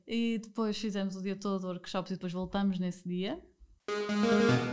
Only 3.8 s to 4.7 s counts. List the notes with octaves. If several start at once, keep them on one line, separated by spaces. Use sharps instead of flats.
G#3
G#3
A#3
G#3
A#3
B2 B3